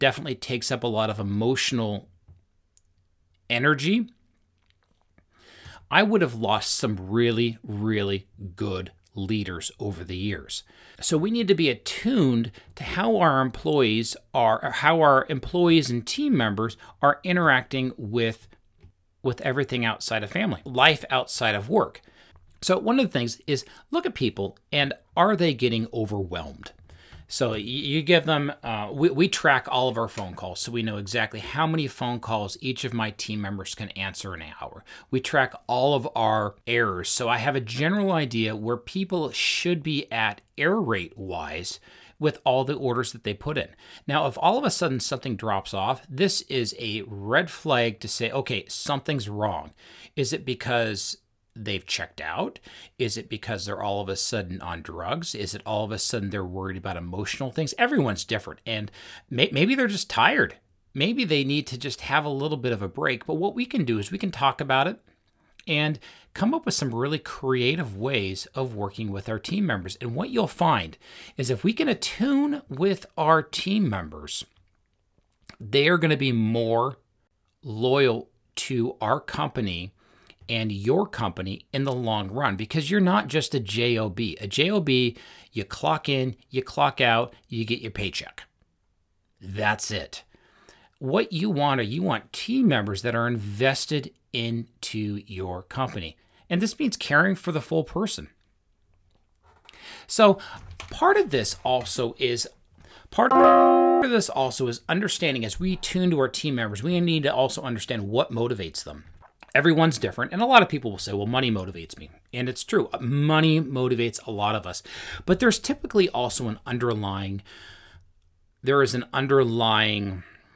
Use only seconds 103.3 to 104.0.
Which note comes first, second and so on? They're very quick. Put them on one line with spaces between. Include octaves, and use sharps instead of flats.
C4 F4 C#5 D#5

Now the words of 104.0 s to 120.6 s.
of this also is understanding as we tune to our team members, we need to also understand what motivates them everyone's different. And a lot of people will say, well, money motivates me. And it's true. Money motivates a lot of us. But there's typically also an underlying, there is an underlying